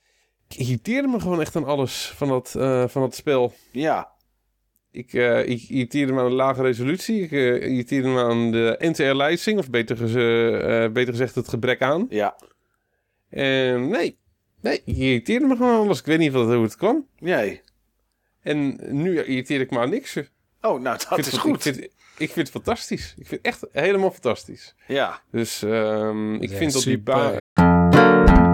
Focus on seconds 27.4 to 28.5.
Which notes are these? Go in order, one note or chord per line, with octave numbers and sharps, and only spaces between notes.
F2
D3 F#3 A#3
F2 G#3
A3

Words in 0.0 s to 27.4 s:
ik irriteerde me gewoon echt aan alles van dat, eh, van dat spel. Ja, Ik, eh, ik irriteerde me aan de lage resolutie. Ik irriteerde me aan de NTR-lijsting. Of beter, beter gezegd het gebrek aan. ja. En nee, nee, ik irriteerde me gewoon alles. Ik weet niet wat, hoe het kwam. Nee. En nu irriteer ik me aan niks. Ik Oh, nou, dat vind is het- goed. Ik vind, ik vind het fantastisch. Ik vind het echt helemaal fantastisch. Ja, Dus ehm, ik Ja, vind dat die banen...